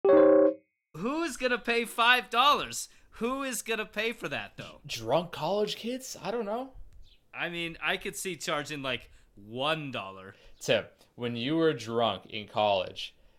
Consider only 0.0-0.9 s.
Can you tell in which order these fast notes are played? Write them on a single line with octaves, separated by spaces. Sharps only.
G4 C#5 D#4 C5